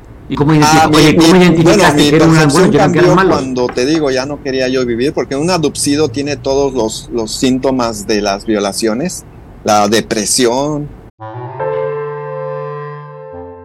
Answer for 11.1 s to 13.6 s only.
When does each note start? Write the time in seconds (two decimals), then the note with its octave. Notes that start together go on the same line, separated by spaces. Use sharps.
11.20 A2
11.34 B2
11.47 C3
11.60 D3 A4 C5
13.33 F2